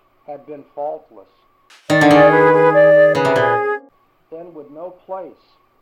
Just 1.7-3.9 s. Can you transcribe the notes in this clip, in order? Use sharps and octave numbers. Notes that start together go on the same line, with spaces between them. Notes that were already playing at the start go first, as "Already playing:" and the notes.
D#3 D5
D3
D#3 G#4
B4
G#4
D5
G#4
C#3 B4
C3
A#2 G#4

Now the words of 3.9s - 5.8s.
then would no place